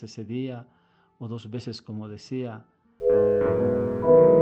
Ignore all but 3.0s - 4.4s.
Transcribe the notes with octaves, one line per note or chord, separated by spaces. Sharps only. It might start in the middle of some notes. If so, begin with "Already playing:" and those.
Already playing: G#4 B4 E5
G#2
F#2 A2
G#2 B2
B2 D#3 B4 E5 B5
D#3 F#3
E3 G#3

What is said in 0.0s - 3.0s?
ese día o dos veces, como decía,